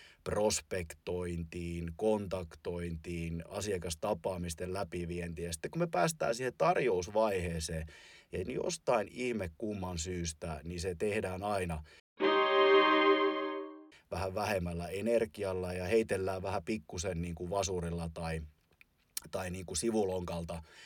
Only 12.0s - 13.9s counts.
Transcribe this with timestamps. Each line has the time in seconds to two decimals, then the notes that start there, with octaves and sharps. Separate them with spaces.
12.21 D#4 G4 C#5 C6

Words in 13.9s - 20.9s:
vähän vähemmällä energialla ja heitellään vähän pikkusen niin kuin vasurilla tai tai niin kuin sivulonkalta